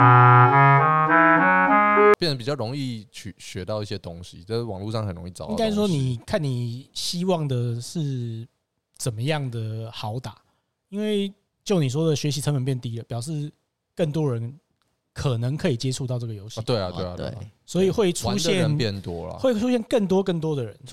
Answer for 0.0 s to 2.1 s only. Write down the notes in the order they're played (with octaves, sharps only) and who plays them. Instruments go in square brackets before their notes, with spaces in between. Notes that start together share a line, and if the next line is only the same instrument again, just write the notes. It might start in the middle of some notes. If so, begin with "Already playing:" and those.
Already playing: [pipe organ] B2 [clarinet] C#4
[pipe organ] C#3
D#3
[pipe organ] E3 [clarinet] D#4
[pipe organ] F#3 [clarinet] C#4
[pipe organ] G#3 [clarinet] C#4
[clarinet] G#4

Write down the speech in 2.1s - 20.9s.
变得比较容易去学到一些东西，就是网络上很容易找到。应该说，你看你希望的是怎么样的好打？因为就你说的学习成本变低了，表示更多人。可能可以接触到这个游戏，对啊，对啊，对，所以会出现人变多了，会出现更多更多的人，